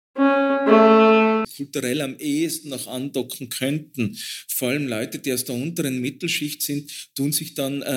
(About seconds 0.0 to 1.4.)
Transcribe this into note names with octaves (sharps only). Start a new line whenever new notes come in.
C#4
A3